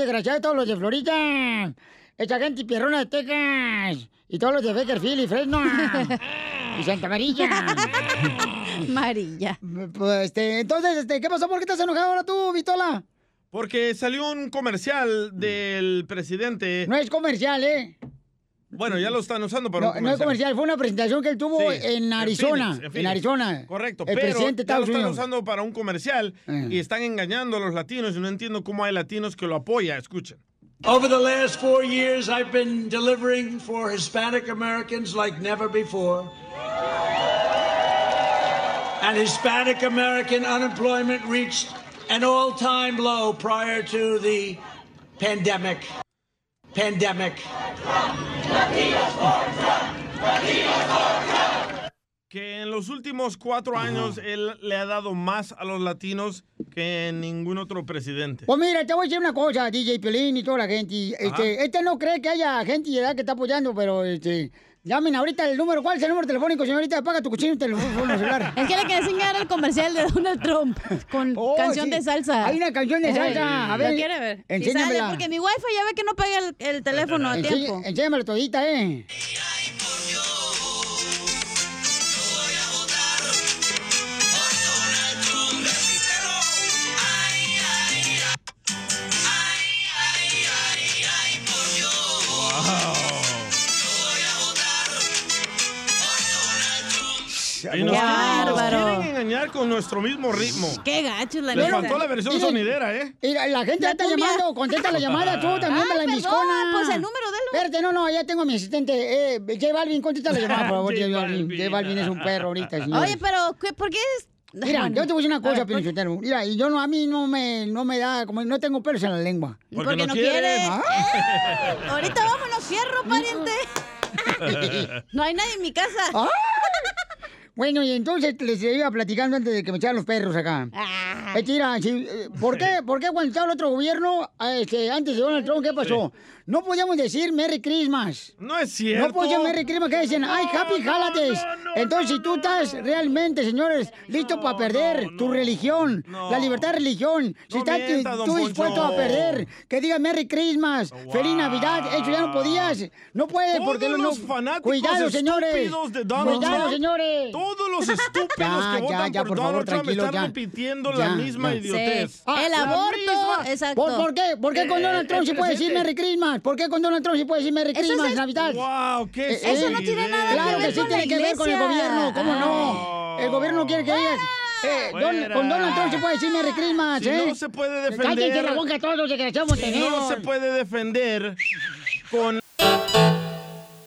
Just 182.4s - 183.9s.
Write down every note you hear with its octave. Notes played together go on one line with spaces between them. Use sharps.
A2 G3 E4 E5
B5
A2 E3 A3 A5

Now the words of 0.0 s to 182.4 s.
desgraciados, todos los de Florida. Esta gente pierrona de Texas. Y todos los de Bakersfield y Fresno. y Santa María. Marilla. Pues, este, entonces, este, ¿qué pasó? ¿Por qué estás enojado ahora tú, Vitola? Porque salió un comercial del presidente. No es comercial, ¿eh? Bueno, ya lo están usando para No, un no es comercial, fue una presentación que él tuvo Sí, en Arizona. En, Phoenix, Phoenix. Arizona. Correcto, El pero presidente de ya lo están Unidos. usando para un comercial y están engañando a los latinos y no entiendo cómo hay latinos que lo apoyan. Escuchen. Over the last four years, I've been delivering for Hispanic Americans like never before. And Hispanic American unemployment reached an all time low prior to the pandemic. Pandemic. Que en los últimos cuatro años él le ha dado más a los latinos que ningún otro presidente. Pues mira, te voy a decir una cosa, DJ Piolín y toda la gente. Este, este no cree que haya gente de edad que está apoyando, pero este, llamen ahorita el número. ¿Cuál es el número telefónico, señorita? Apaga tu cochino teléfono celular. Es que le quería enseñar el comercial de Donald Trump con Oh, canción sí. de salsa. Hay una canción de salsa. A ver, ¿Lo quiere ver? Enséñamela. sale, porque mi wifi ya ve que no pega el, el teléfono a Enseñ- tiempo. Enséñamelo todita, ¿eh? Y nos, Qué nos bárbaro. quieren engañar con nuestro mismo ritmo. Qué gacho la faltó la versión sonidera, ¿eh? Y la, la gente ya está cumbia. llamando, contesta la llamada tú también, Ay, la perdón, miscona. pues el número de Espérate, no, no, ya tengo a mi asistente. Eh, J Balvin, contesta la llamada, por favor, J Balvin. J Balvin es un perro ahorita, señor. Oye, pero ¿qué- ¿por qué es? Mira, Bueno. yo te voy a decir una cosa, Lichotero. Mira, y yo no, a mí no me, no me da, como no tengo pelos en la lengua. Porque Porque no no quiere. Ah. Eh, ahorita vámonos, fierro, pariente. No hay nadie en mi casa. ¡Ay! Bueno, y entonces les iba platicando antes de que me echaran los perros acá. Ah. Es que, mira, si, eh, ¿por, qué, ¿Por qué cuando estaba el otro gobierno, ah, este, antes de Donald Trump, qué pasó? No podíamos decir Merry Christmas. No es cierto. No podíamos Merry Christmas, que dicen, ay, Happy Holidays. Entonces, si tú estás realmente, señores, listo para perder tu religión, la libertad de religión, si No estás mienta, tú- dispuesto a perder, que diga Merry Christmas, Feliz Navidad, eso ya no podías. No puedes, Todos porque no- los no. fanáticos Cuidado, señores. de Donald Cuidado, Trump, señores. Todos los estúpidos Ya, que ya, votan ya, por, por Donald favor, Trump están ya. repitiendo Ya, la misma ya. idiotez. Sí. Ah, el aborto, misma. exacto. ¿Por, por qué? ¿Por qué con Eh, Donald Trump se puede decir. Merry Christmas? ¿Por qué con Donald Trump se puede decir Merry Eso Christmas, es- Navidad? Wow, qué Eh, Eso no tiene nada que Claro ver que sí con tiene la que ver con el gobierno, ¿cómo no? El gobierno no quiere que digas. Eh, Don- con Donald Trump se puede decir Merry Christmas, Si ¿eh? no se puede Cállense la defender. boca todos, desgraciados Si no se puede defender con